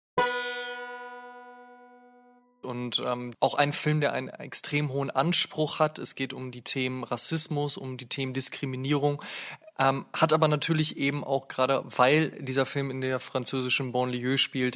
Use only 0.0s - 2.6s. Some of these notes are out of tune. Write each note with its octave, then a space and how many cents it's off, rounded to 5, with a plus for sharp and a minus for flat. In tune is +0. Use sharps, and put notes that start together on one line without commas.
B3 +0 B4 -30